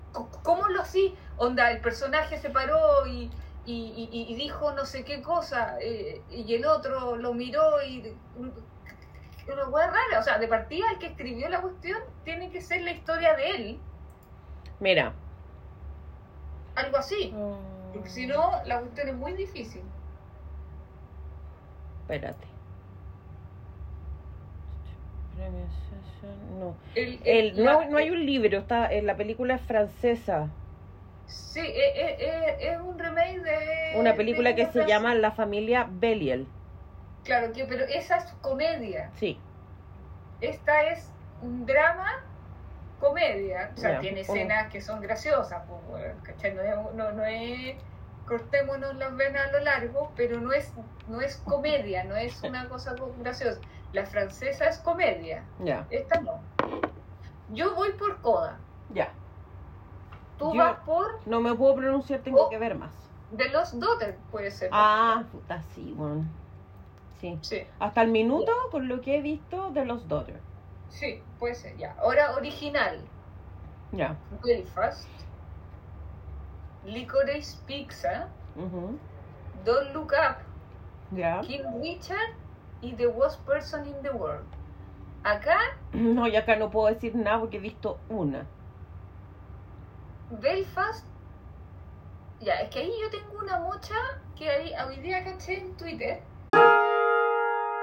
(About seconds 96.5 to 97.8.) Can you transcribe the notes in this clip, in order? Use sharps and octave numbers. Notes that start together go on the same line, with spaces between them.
G#4 A#4 F5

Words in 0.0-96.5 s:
¿Cómo lo así? Onda, el personaje se paró y, y, y- y dijo no sé qué cosa, eh, y el otro lo miró y. Una hueá rara. O sea, de partida, el que escribió la cuestión tiene que ser la historia de él, Mira. algo así. Porque si no, la cuestión es muy difícil. Espérate. No. El, El, no, no hay un libro, está, en la película es francesa. Sí, eh, eh, es un remake de. Una película de que se llama La familia Belial. Claro, que, pero esa es comedia. Sí. Esta es un drama comedia. O sea, tiene escenas que son graciosas, pues. No no, no es cortémonos las venas a lo largo, pero no es, no es comedia, no es una cosa co- graciosa. La francesa es comedia, Ya. esta no. Yo voy por coda, Ya. tú Yo- vas por No me puedo pronunciar, tengo Oh. que ver más. The Lost Daughter, puede ser. Ah, puta, sí, bueno. Sí. Sí, Hasta el minuto, por lo que he visto de los Daughters. sí, puede ser, ya. Ahora original, Ya. Belfast, Licorice Pizza, Ujú. Don't Look Up, Ya. King Richard y The Worst Person in the World. Acá, No, y acá no puedo decir nada porque he visto una. Belfast, ya, es que ahí yo tengo una mocha que hoy día caché en Twitter